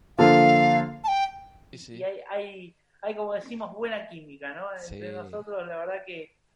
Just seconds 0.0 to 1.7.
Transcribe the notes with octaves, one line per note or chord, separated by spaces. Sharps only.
D3 F3 A#3 F4 A4 F5
A5
G5